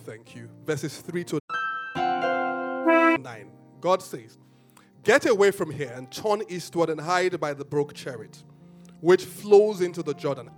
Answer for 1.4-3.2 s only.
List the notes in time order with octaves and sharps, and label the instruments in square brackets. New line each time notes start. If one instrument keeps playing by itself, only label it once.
[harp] E6 G6
C4 F4 F#5
C5 F5
[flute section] E4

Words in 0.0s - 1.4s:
thank you. Verses 3 to